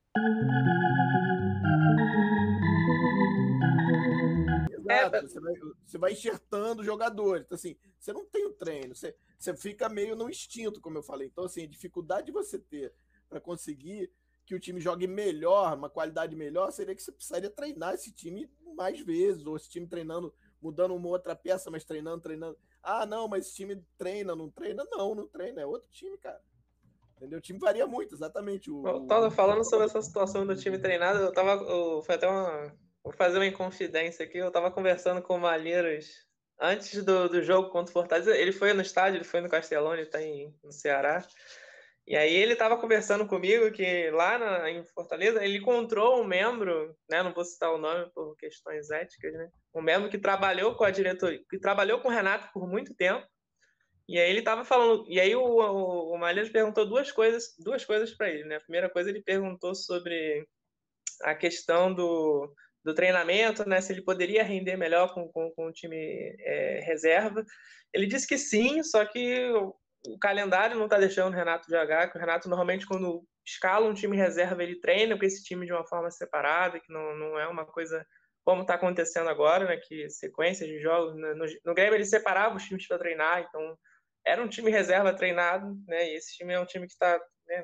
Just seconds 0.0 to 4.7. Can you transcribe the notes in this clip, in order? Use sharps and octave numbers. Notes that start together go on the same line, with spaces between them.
A3 F#5 G#5
C3
F#5 G#5
F3 F#5 G#5
C3
F#3
G2
D#3 F5 G5
F5 G5
A3
G#5 A#5
G#3
G2
E3 A5 B5
B3
G3
C3
E3 F#5 G#5
G#5 A#5
B3
A5 B5
E3 A5 B5
D#2
F#5 G#5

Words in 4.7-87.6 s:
Então, assim, exato, é. você, vai, você vai enxertando jogadores. Então, assim, você não tem o treino, você, você fica meio no instinto, como eu falei. Então, assim, a dificuldade de você ter para conseguir que o time jogue melhor, uma qualidade melhor, seria que você precisaria treinar esse time mais vezes, ou esse time treinando, mudando uma outra peça, mas treinando, treinando. Ah, não, mas esse time treina, não treina? Não, não treina, é outro time, cara. Entendeu? O time varia muito, exatamente. O, eu tava falando sobre essa situação do time treinado, eu tava. Eu, foi até uma. Vou fazer uma inconfidência aqui. Eu tava conversando com o Malheiros antes do, do jogo contra o Fortaleza. Ele foi no estádio, ele foi no Castelão, ele tá em, no Ceará. E aí ele estava conversando comigo que lá na, em Fortaleza ele encontrou um membro, né, não vou citar o nome por questões éticas, né, um membro que trabalhou com a diretoria, que trabalhou com o Renato por muito tempo. E aí ele estava falando, e aí o, o, o Malheiros perguntou duas coisas, duas coisas para ele, né? A primeira coisa ele perguntou sobre a questão do, do treinamento, né? Se ele poderia render melhor com, com, com o time é, reserva. Ele disse que sim, só que o calendário não está deixando o Renato jogar, que o Renato normalmente quando escala um time reserva, ele treina com esse time de uma forma separada, que não, não é uma coisa como está acontecendo agora, né, que sequências de jogos, no, no Grêmio ele separava os times para treinar, então era um time reserva treinado, né, e esse time é um time que está né,